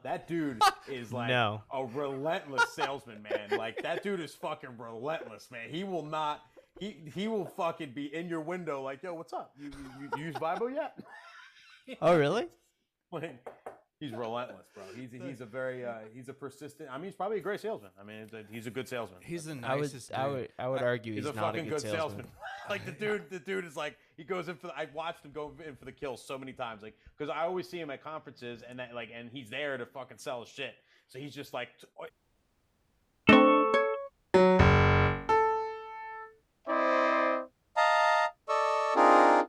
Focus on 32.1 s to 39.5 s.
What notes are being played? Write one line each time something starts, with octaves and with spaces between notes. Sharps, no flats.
A3 C4 D4 A4 D#5 C#6
C#5
F#3
F#1
A4
C4 E4 C5 D5 D#5
D#5 F5 A5 A#5
A4 D5 D#5 C#6 E6
C4 D4 D#4 F4 G#4 A#4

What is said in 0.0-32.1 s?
That dude is like No. a relentless salesman, man. Like that dude is fucking relentless, man. He will not. He he will fucking be in your window, like, yo, what's up? You you, you use Vibo yet? oh really? Like, he's relentless, bro. He's he's a very uh, he's a persistent. I mean, he's probably a great salesman. I mean, he's a good salesman. He's the I would nicest. I would I would argue He's, he's, a not fucking a good, good salesman. salesman. like the dude, the dude is like he goes in for. The, I watched him go in for the kill so many times, like because I always see him at conferences and that like and he's there to fucking sell his shit. So he's just like t-